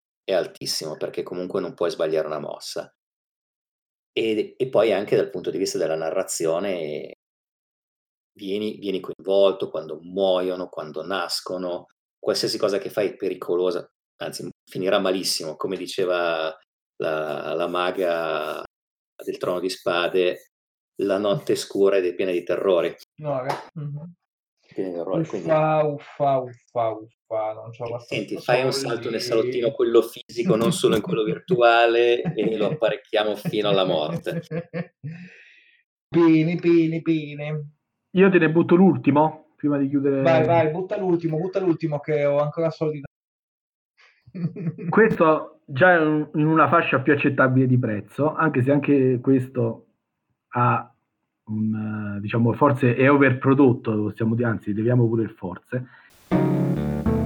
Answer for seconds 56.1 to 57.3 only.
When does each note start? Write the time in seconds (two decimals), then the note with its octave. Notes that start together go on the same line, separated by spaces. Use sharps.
56.32 C#3 F3 F#3 D#4
56.76 D2
57.06 D#2 B2 A3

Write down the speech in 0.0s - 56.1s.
è altissimo, perché comunque non puoi sbagliare una mossa. E, e poi anche dal punto di vista della narrazione vieni, vieni coinvolto quando muoiono, quando nascono, qualsiasi cosa che fai è pericolosa anzi finirà malissimo, come diceva la, la maga del trono di spade, la notte scura ed è piena di terrori. No, mm-hmm. Piena di terrori uffa, quindi... uffa, uffa, uffa, non c'ho Senti, fai un salto nel salottino, quello fisico, non solo in quello virtuale, e lo apparecchiamo fino alla morte. Bene, bene, bene. Io te ne butto l'ultimo, prima di chiudere. Vai, vai, butta l'ultimo, butta l'ultimo che ho ancora soldi da... questo già in una fascia più accettabile di prezzo, anche se anche questo ha un, diciamo, forse è overprodotto, possiamo dire, anzi, leviamo pure il forse,